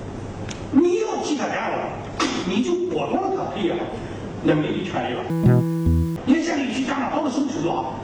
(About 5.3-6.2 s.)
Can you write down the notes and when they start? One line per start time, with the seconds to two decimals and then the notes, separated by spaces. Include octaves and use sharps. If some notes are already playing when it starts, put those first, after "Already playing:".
Already playing: E3
5.43 B2 G#3
5.86 E2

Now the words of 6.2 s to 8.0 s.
你看现在有些家长到了什么程度啊？